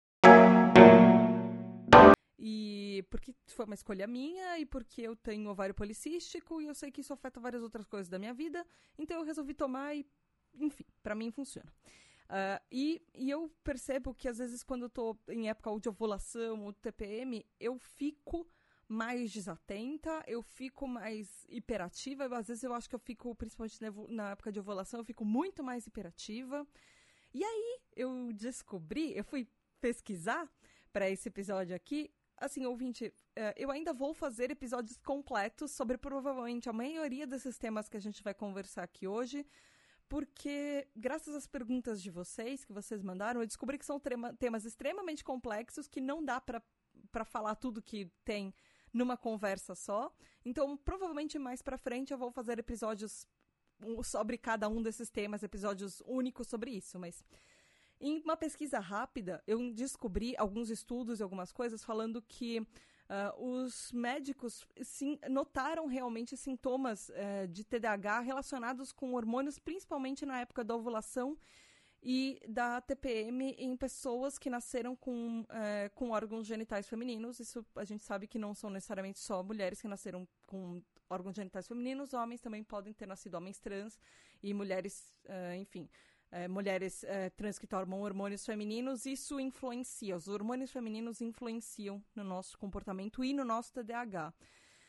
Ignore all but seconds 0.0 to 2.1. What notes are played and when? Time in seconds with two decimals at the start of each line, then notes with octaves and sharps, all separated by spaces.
0.24 F#3 A#3 E5 G#5
0.76 A#2 F#3 A3
1.93 G3 A3 B3 D4 G4 C5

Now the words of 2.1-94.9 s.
E porque foi uma escolha minha e porque eu tenho ovário policístico e eu sei que isso afeta várias outras coisas da minha vida. Então eu resolvi tomar e, enfim, para mim funciona. Uh, e, e eu percebo que às vezes quando eu tô em época de ovulação ou TPM, eu fico mais desatenta, eu fico mais hiperativa. Às vezes eu acho que eu fico, principalmente na época de ovulação, eu fico muito mais hiperativa. E aí eu descobri, eu fui pesquisar para esse episódio aqui. Assim, ouvinte, é, eu ainda vou fazer episódios completos sobre provavelmente a maioria desses temas que a gente vai conversar aqui hoje porque graças às perguntas de vocês que vocês mandaram, eu descobri que são temas extremamente complexos que não dá para falar tudo que tem numa conversa só. Então, provavelmente mais para frente eu vou fazer episódios sobre cada um desses temas, episódios únicos sobre isso, mas em uma pesquisa rápida, eu descobri alguns estudos e algumas coisas falando que uh, os médicos sim, notaram realmente sintomas uh, de TDAH relacionados com hormônios, principalmente na época da ovulação e da TPM em pessoas que nasceram com, uh, com órgãos genitais femininos. Isso a gente sabe que não são necessariamente só mulheres que nasceram com órgãos genitais femininos, homens também podem ter nascido homens trans e mulheres, uh, enfim é, mulheres é, trans que tomam hormônios femininos, isso influencia, os hormônios femininos influenciam no nosso comportamento e no nosso TDAH. Uh,